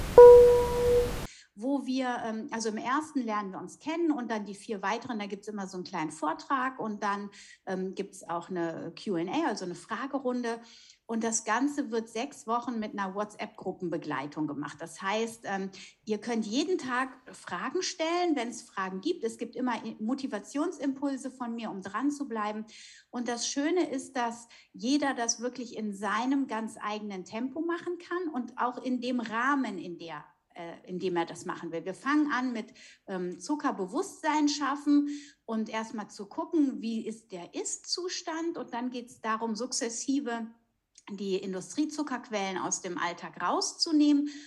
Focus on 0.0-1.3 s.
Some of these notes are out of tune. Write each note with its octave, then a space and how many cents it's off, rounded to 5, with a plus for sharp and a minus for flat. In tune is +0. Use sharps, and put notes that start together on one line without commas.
B4 -30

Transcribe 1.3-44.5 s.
wo wir, ähm, also im ersten lernen wir uns kennen und dann die vier weiteren, da gibt es immer so einen kleinen Vortrag und dann ähm, gibt es auch eine QA, also eine Fragerunde. Und das Ganze wird sechs Wochen mit einer WhatsApp-Gruppenbegleitung gemacht. Das heißt, ähm, ihr könnt jeden Tag Fragen stellen, wenn es Fragen gibt. Es gibt immer Motivationsimpulse von mir, um dran zu bleiben. Und das Schöne ist, dass jeder das wirklich in seinem ganz eigenen Tempo machen kann und auch in dem Rahmen, in der äh, in dem er das machen will. Wir fangen an mit ähm, Zuckerbewusstsein schaffen und erstmal zu gucken, wie ist der Ist-Zustand und dann geht es darum, sukzessive die Industriezuckerquellen aus dem Alltag rauszunehmen.